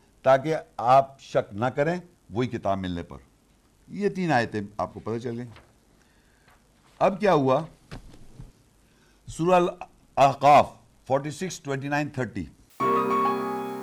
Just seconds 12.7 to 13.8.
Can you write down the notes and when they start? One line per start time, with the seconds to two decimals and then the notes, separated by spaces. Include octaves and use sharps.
12.80 C3 G3 A#3 C#6
12.96 D#6
13.10 C#6
13.25 G#5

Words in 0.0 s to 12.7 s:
تاکہ آپ شک نہ کریں وہی کتاب ملنے پر۔ یہ تین آیتیں آپ کو پتہ چل گئیں۔ اب کیا ہوا؟ سورہ الاحقاف 46 29 30